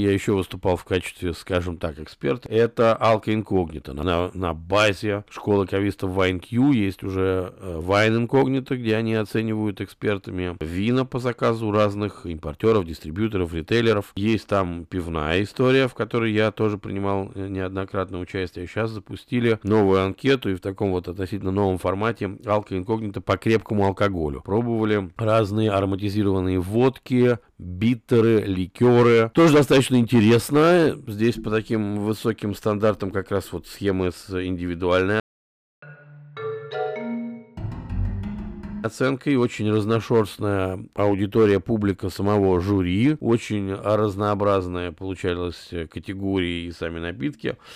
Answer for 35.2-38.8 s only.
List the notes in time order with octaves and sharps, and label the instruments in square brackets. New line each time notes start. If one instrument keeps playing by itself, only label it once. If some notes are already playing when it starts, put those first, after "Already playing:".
[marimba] D3
A#2 C#3 A4
G#4 A4 B4 D#5 F#5 F6
A#3
[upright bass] A1
C4
F#1
G3
G#3
F4
G#3